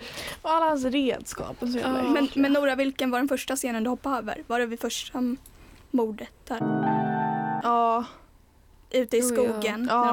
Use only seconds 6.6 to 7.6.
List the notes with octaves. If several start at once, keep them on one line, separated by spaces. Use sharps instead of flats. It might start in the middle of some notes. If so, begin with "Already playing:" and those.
Already playing: C3 D#3 A3 D#4 F#5
G5
A5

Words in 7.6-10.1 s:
Ja, Ute i ja. skogen när Ja.